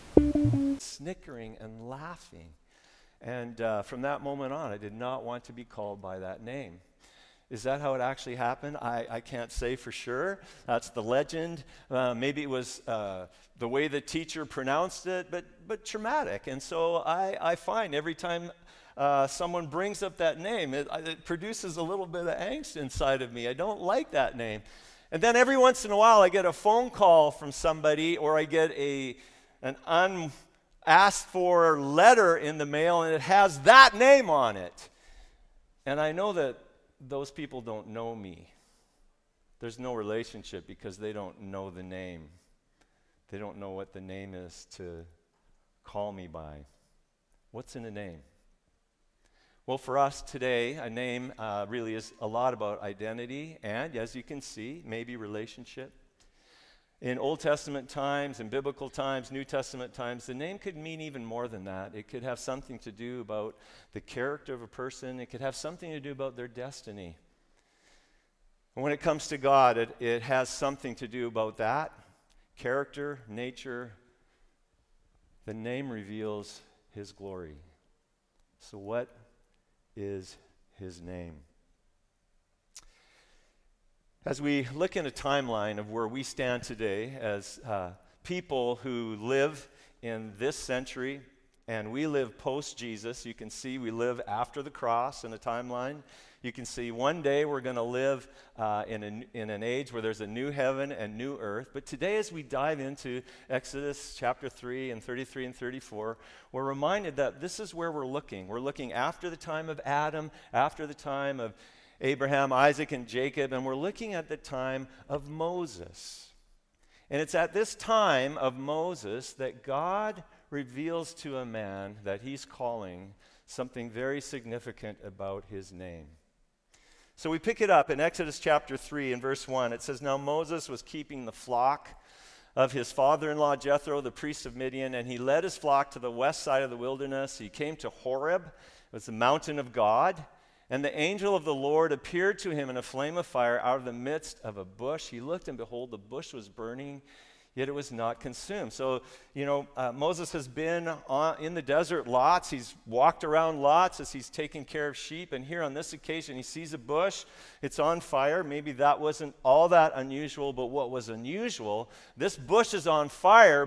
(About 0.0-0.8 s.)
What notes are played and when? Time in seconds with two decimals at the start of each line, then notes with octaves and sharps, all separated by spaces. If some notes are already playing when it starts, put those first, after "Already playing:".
0.17 C2 D4
0.35 D4
0.44 A#2
0.53 C#4